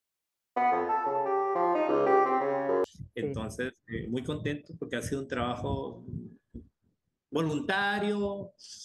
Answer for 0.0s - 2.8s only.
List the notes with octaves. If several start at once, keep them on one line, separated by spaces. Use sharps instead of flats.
B3
F2
A4
C#3
G4
F3
D#4
C#2
G4
C4
C#3
F#2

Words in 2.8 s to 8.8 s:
Entonces, eh, muy contento porque ha sido un trabajo voluntario,